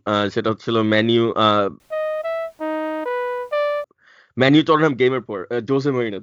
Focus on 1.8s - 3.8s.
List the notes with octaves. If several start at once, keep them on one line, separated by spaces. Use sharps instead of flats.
D#5
E5
D#4
B4
D5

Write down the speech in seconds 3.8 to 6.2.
uh Manu Tottenham gamer পর uh, Jose Mourinho.